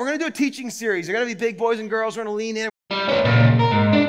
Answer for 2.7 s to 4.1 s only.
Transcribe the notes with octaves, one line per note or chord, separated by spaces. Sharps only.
G3
C#4 B4
A#2 C#3
A#4
G#2
D4